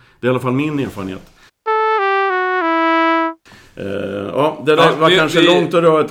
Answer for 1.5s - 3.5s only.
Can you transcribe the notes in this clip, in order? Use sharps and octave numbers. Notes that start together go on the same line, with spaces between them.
A4
G4
F#4
E4